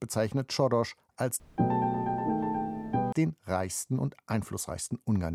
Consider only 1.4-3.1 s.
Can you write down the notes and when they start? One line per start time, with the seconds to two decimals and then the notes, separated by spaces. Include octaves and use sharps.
1.58 B2 F#3 A3 G5
1.70 A5
1.82 G5
1.94 A5
2.06 G5
2.18 A5
2.25 D#3 A3 G5
2.42 A5
2.54 G5
2.93 B2 G3 B3 G5